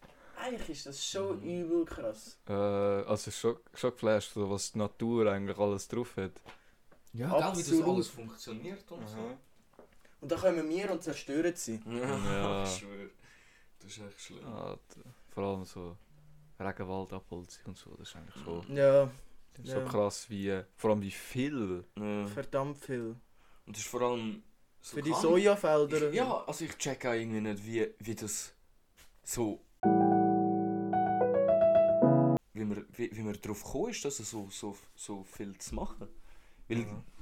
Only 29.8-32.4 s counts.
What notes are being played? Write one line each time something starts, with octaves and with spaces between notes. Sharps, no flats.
A2 E3 G3 F#5
G5
F#5
F#5
F#5
B4
C#5
E5
E5
E5
E5
C#3 E3 B3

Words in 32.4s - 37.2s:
Wie man, wie, wie man darauf gekommen ist, dass so, so, so viel zu machen. Weil